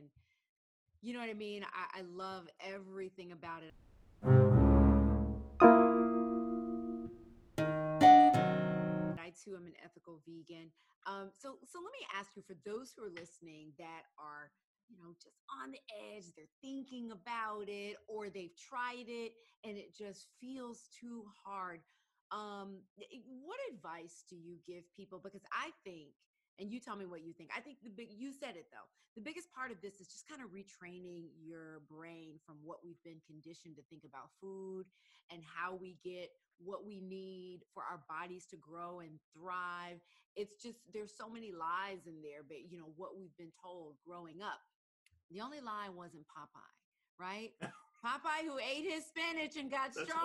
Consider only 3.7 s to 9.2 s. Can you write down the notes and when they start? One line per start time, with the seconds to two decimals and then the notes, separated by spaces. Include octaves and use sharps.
4.22 G#2 C3
4.52 C#2 A2
5.60 A#3 E4 F4 D#6
7.58 D#3
8.01 D4 D#5 F#5
8.33 C3 D#3 F#3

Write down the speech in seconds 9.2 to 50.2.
I too am an ethical vegan. Um, so, so let me ask you for those who are listening that are, you know, just on the edge, they're thinking about it, or they've tried it and it just feels too hard. Um, what advice do you give people? Because I think and you tell me what you think. I think the big you said it though. The biggest part of this is just kind of retraining your brain from what we've been conditioned to think about food and how we get what we need for our bodies to grow and thrive. It's just there's so many lies in there, but you know what we've been told growing up. The only lie wasn't Popeye, right? Popeye who ate his spinach and got That's strong.